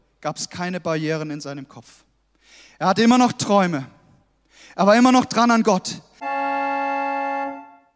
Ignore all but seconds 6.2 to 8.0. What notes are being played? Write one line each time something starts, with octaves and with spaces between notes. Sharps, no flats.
C#4 F5 A5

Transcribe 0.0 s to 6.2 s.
gab es keine Barrieren in seinem Kopf. Er hatte immer noch Träume. Er war immer noch dran an Gott.